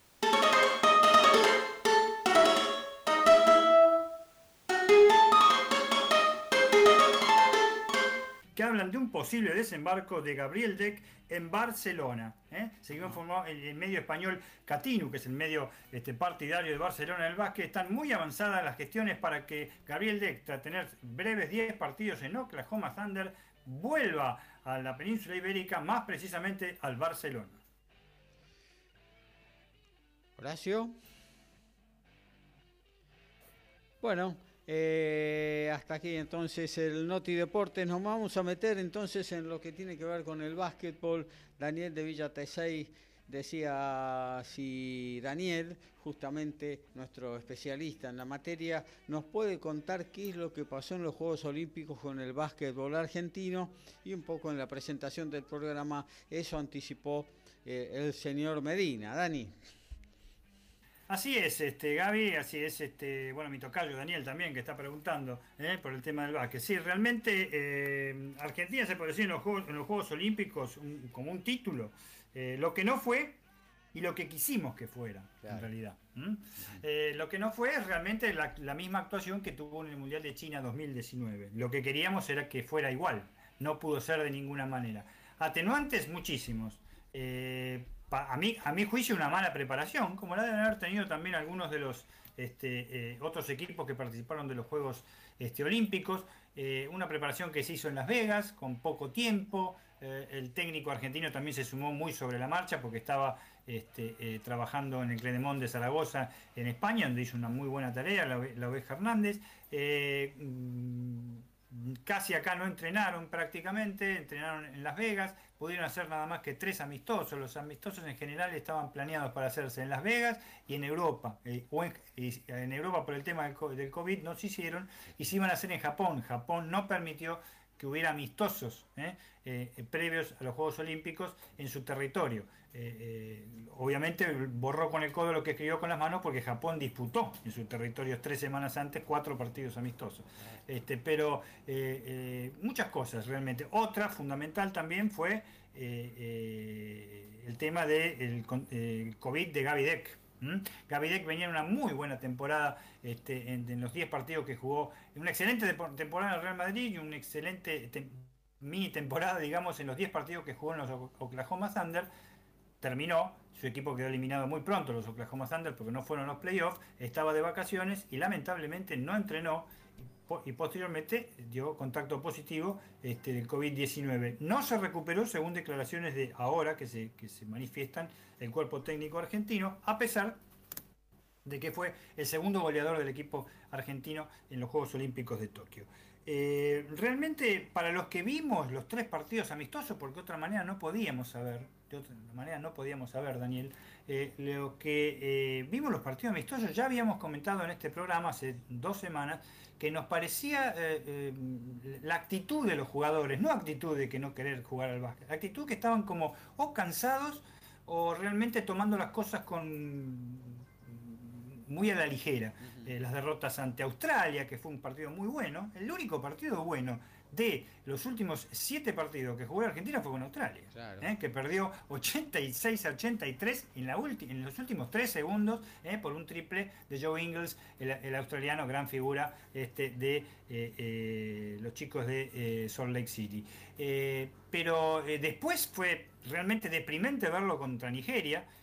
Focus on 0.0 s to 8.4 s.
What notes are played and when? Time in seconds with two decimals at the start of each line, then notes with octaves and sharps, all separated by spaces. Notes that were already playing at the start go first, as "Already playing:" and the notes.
0.23 A4 A5
0.33 C#5 C#6
0.42 D#5 D#6
0.52 C5 C6
0.63 C#5 C#6
0.83 D#5 D#6
1.03 D#5 D#6
1.14 D#5 D#6
1.24 C#5 C#6
1.34 A4 A5
1.44 C5 C6
1.85 A4 A5
2.26 F#4 F#5
2.35 E4 E5
2.45 C#5
2.56 C#5
3.07 D#4 D#5
3.26 E4 E5
3.47 E4 E5
4.69 F#4 F#5
4.89 G#4 G#5
5.09 A4 A5
5.32 D#6
5.41 C#6
5.50 C5 C6
5.71 C#5 C#6
5.91 C#5 C#6
6.11 D#5 D#6
6.52 C5 C6
6.72 G#4 G#5
6.86 D#5 D#6
6.99 C#5 C#6
7.13 C#6
7.22 C6
7.29 A5
7.38 C5 C6
7.53 A4 A5
7.89 C#6
7.94 C5 C6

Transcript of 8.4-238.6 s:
que hablan de un posible desembarco de Gabriel Deck en Barcelona. ¿eh? Seguimos informado el, medio español Catinu, que es el medio este, partidario de Barcelona en el básquet. Están muy avanzadas las gestiones para que Gabriel Deck, tras tener breves 10 partidos en Oklahoma Thunder, vuelva a la península ibérica, más precisamente al Barcelona. Horacio. Bueno, eh, hasta aquí entonces el Noti Deportes. Nos vamos a meter entonces en lo que tiene que ver con el básquetbol. Daniel de Villa Tesey decía si Daniel, justamente nuestro especialista en la materia, nos puede contar qué es lo que pasó en los Juegos Olímpicos con el básquetbol argentino y un poco en la presentación del programa eso anticipó eh, el señor Medina. Dani. Así es, este, Gaby, así es, este, bueno, mi tocayo Daniel también, que está preguntando eh, por el tema del básquet. Sí, realmente eh, Argentina se puede decir en los Juegos, en los Juegos Olímpicos como un título, eh, lo que no fue y lo que quisimos que fuera, en realidad. lo que no fue es realmente la, la, misma actuación que tuvo en el Mundial de China 2019. Lo que queríamos era que fuera igual, no pudo ser de ninguna manera. Atenuantes, muchísimos a, mí, a mi juicio, una mala preparación, como la deben haber tenido también algunos de los este, eh, otros equipos que participaron de los Juegos este, Olímpicos. Eh, una preparación que se hizo en Las Vegas, con poco tiempo. Eh, el técnico argentino también se sumó muy sobre la marcha porque estaba este, trabajando en el Cledemont de Zaragoza, en España, donde hizo una muy buena tarea, la, la Hernández. Mm, casi acá no entrenaron prácticamente, entrenaron en Las Vegas, pudieron hacer nada más que tres amistosos. Los amistosos en general estaban planeados para hacerse en Las Vegas y en Europa. Eh, en, Europa por el tema del COVID no se hicieron y se iban a hacer en Japón. Japón no permitió que hubiera amistosos ¿eh? Eh, previos a los Juegos Olímpicos en su territorio. Eh, obviamente borró con el codo lo que escribió con las manos porque Japón disputó en su territorio tres semanas antes cuatro partidos amistosos. Este, pero muchas cosas realmente. Otra fundamental también fue el tema del COVID de Gaby Deck. ¿Mm? Gavidec venía en una muy buena temporada este, en, los 10 partidos que jugó, una excelente temporada en el Real Madrid y una excelente mini temporada, digamos, en los 10 partidos que jugó en los Oklahoma Thunder. Terminó, su equipo quedó eliminado muy pronto, los Oklahoma Thunder, porque no fueron los playoffs, estaba de vacaciones y lamentablemente no entrenó y posteriormente dio contacto positivo este, del COVID-19. No se recuperó según declaraciones de ahora que se, que se manifiestan el cuerpo técnico argentino, a pesar de que fue el segundo goleador del equipo argentino en los Juegos Olímpicos de Tokio. Eh, realmente, para los que vimos los tres partidos amistosos, porque de otra manera no podíamos saber, de otra manera no podíamos saber, Daniel, eh, lo que eh, vimos los partidos amistosos, ya habíamos comentado en este programa hace dos semanas que nos parecía la actitud de los jugadores, no actitud de que no querer jugar al básquet, actitud que estaban como o cansados o realmente tomando las cosas con muy a la ligera. Eh, las derrotas ante Australia, que fue un partido muy bueno, el único partido bueno de los últimos siete partidos que jugó Argentina fue con Australia, eh, que perdió 86 a 83 en, la en los últimos tres segundos eh, por un triple de Joe Ingles, el, australiano, gran figura este, de los chicos de Salt Lake City. pero después fue realmente deprimente verlo contra Nigeria.